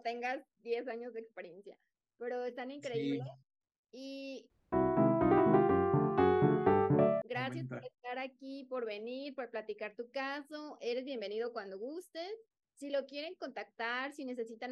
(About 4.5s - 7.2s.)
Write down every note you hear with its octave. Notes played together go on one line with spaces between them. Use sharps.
C2 E4 F#4
C3 D#3 G#3 E4
C2 D#4 F4
G4
E4 F#4
C3 D#3 G#3
F4 G4
F#2 F4 G4
D3 F3 A3
F#2 F#4 G#4
D3 F3 A3
G2 G4 A4
D3 F#3 A3
D5 E5